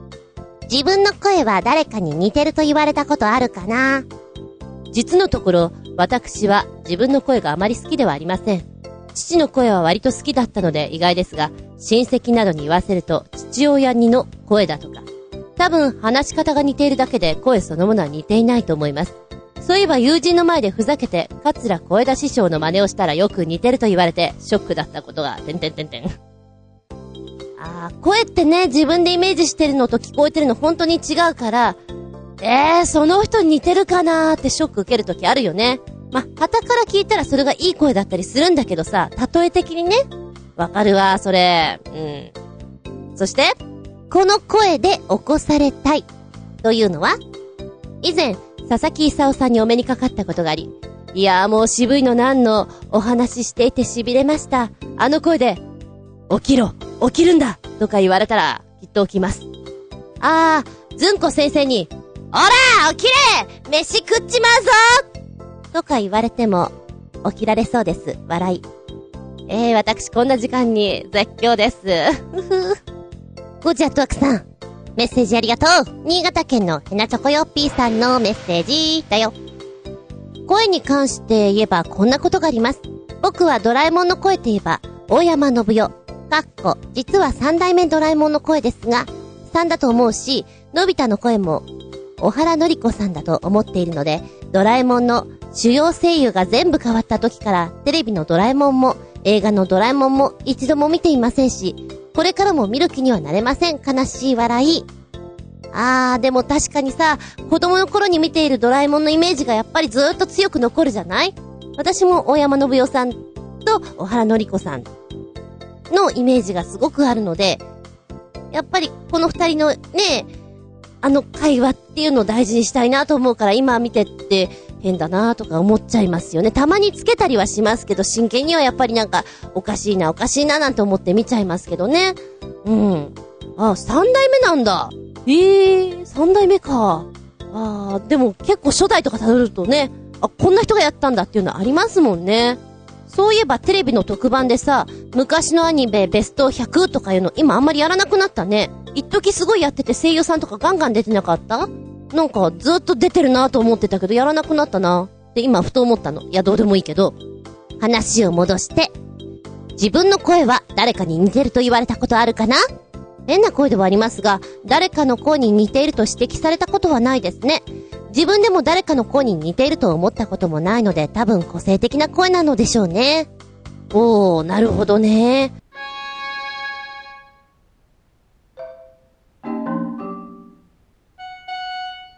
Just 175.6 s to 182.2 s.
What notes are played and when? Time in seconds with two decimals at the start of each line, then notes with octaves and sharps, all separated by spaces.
175.75 C#5 G#5
178.57 C5 E5
179.44 A#3 C#4 D#4 G4 D#5 G5
179.66 F3 A#3 B3 D4 D#4
179.98 F#3 G4 G5 D6
181.19 F#5
181.48 F#5